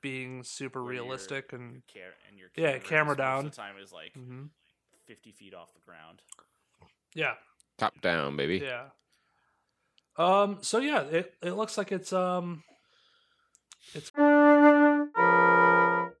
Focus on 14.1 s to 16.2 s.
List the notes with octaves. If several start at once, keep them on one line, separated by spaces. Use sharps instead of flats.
D4
C#2 F3 A#4 B5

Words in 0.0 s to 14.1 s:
being super Where you're- realistic and Your car- and your Yeah, camera, camera down. the time is like Mhm. 50 feet off the ground. yeah, Top down, baby. yeah. Um. So yeah, it it looks like it's um, it's